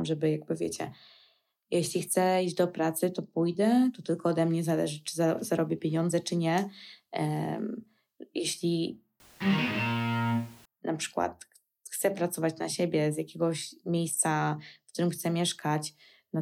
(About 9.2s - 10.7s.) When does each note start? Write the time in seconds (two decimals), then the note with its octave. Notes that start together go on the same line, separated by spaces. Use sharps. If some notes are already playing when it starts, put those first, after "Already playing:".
9.42 G2
9.50 D#3
9.58 B2
9.66 G#2
9.75 A#2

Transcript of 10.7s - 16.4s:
na przykład chcę pracować na siebie z jakiegoś miejsca, w którym chcę mieszkać, no